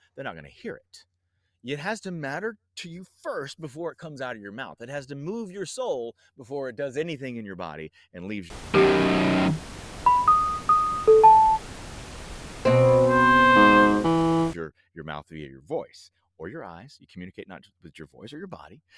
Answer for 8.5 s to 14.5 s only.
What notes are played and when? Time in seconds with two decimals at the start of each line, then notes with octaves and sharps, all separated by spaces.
8.75 F#2 D#3 G4
10.06 B5
10.28 D#6
10.69 D#6
11.07 A4
11.24 A5
12.65 B2 C4
13.09 C5
13.55 G#2
14.04 E3